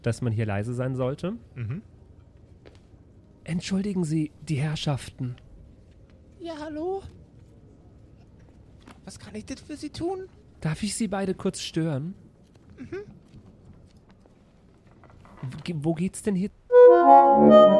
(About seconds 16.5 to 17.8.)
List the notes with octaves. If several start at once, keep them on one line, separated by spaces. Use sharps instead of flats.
B4
F4
C#4
D2
D#5
G3